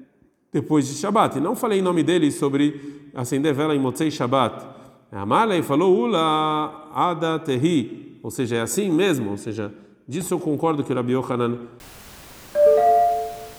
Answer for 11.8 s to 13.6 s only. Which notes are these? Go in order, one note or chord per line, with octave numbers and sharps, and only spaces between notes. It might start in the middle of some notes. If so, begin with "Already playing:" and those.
D5
A4
F5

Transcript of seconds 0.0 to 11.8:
depois de Shabbat. E não falei em nome dele sobre acender vela em Motzei Shabbat. Amalei falou Ula Ada Tehi, ou seja, é assim mesmo, ou seja, disso eu concordo que o Rabbi Yohanan